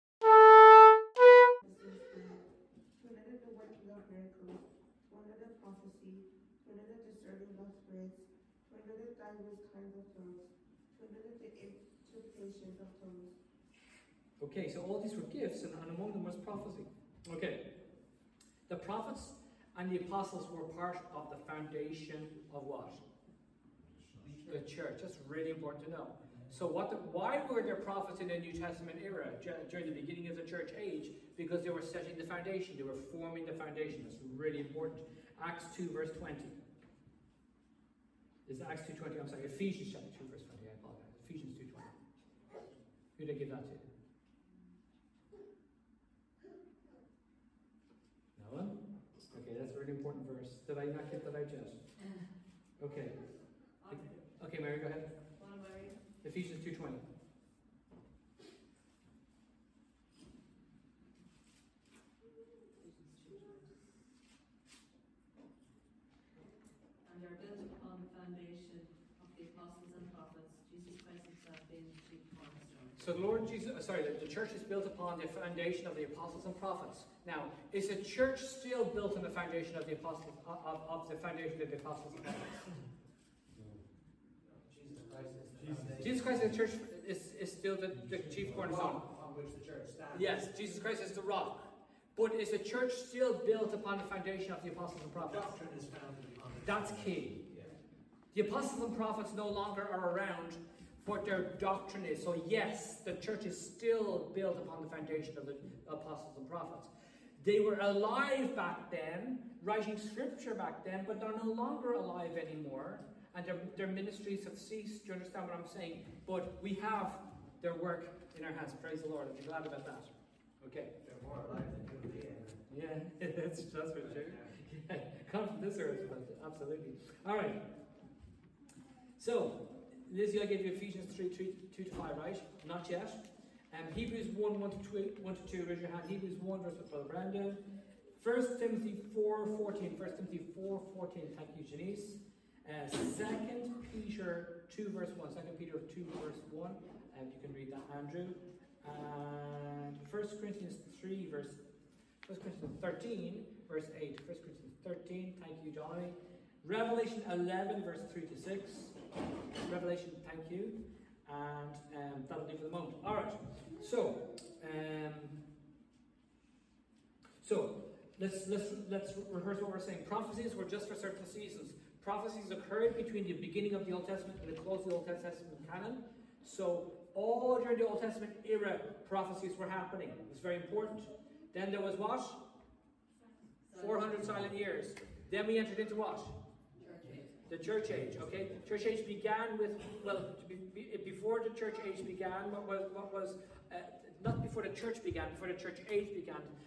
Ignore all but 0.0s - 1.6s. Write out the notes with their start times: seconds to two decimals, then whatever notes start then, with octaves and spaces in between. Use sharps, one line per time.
0.24 A4
1.19 B4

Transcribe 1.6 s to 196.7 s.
the same Spirit, to another the working of miracles, to another prophecy, to another discerning of spirits, to another diverse kinds of tongues, to another the. Okay, so all these were gifts, and, and among them was prophecy. Okay. The prophets and the apostles were part of the foundation of what? The church. That's really important to know. So, what? The, why were there prophets in the New Testament era during the beginning of the church age? Because they were setting the foundation. They were forming the foundation. That's really important. Acts two verse twenty. Is Acts two twenty? I'm sorry, Ephesians chapter two verse twenty. I apologize. Ephesians two twenty. Who did I give that to? No one? Okay, that's a really important verse. Did I not get that out yet? Okay. Okay, Mary, go ahead. what am I reading? Ephesians 2.20. And are built upon the foundation of the apostles and prophets, Jesus Christ himself being the chief cornerstone. So the Lord Jesus, uh, sorry, the, the church is built upon the foundation of the apostles and prophets. Now, is the church still built on the foundation of the apostles of, of, of the foundation of the apostles and prophets? Jesus Christ is the Jesus. foundation. Jesus Christ the church is, is still the, the chief cornerstone. On which the church stands. Yes, Jesus Christ is the rock. But is the church still built upon the foundation of the apostles and prophets? Doctrine is founded upon That's key. Yeah. The apostles and prophets no longer are around, what their doctrine is. So, yes, the church is still built upon the foundation of the apostles and prophets. They were alive back then, writing scripture back then, but they're no longer alive anymore. And their, their ministries have ceased. Do you understand what I'm saying? But we have their work in our hands. Praise the Lord. I'm glad about that. Okay. They're more alive than human beings. Yeah, that's, that's for sure. Yeah, come from this earth, absolutely. All right. So, Lizzie, I gave you Ephesians 3, 3 2 to 5, right? Not yet. Um, Hebrews 1, 1 to, 2, 1 to 2, raise your hand. Hebrews 1, verse with Brother Brandon. 1 Timothy 4, 14. 1 Timothy 4, 14. Thank you, Janice. Uh, 2 Peter 2, verse 1. 2 Peter 2, verse 1. And um, you can read that, Andrew. And 1 Corinthians 3, verse 1 Corinthians 13, verse 8. 1 Corinthians 13, thank you, Johnny. Revelation 11, verse 3 to 6. Revelation, thank you. And um, that'll be for the moment. All right. So, um, so let's let's let's rehearse what we're saying. Prophecies were just for certain seasons. Prophecies occurred between the beginning of the Old Testament and the close of the Old Testament canon. So all during the Old Testament era, prophecies were happening. It was very important. Then there was what? 400 silent years. Then we entered into what? The church age, okay? Church age began with, well, before the church age began, what was, what was uh, not before the church began, before the church age began,